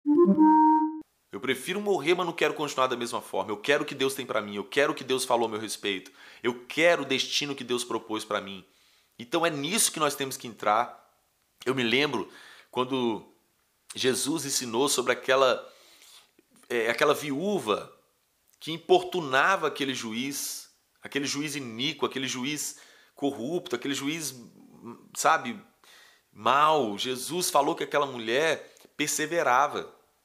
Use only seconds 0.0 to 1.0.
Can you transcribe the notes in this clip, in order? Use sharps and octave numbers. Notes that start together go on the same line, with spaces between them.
D4
F4
G3
D#4